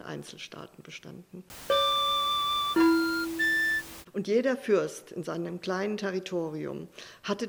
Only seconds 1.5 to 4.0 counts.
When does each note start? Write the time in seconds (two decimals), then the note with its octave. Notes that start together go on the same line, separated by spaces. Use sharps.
1.70 C#5 D6
2.76 E4 B5 F6
3.39 A6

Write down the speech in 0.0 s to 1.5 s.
Einzelstaaten bestanden.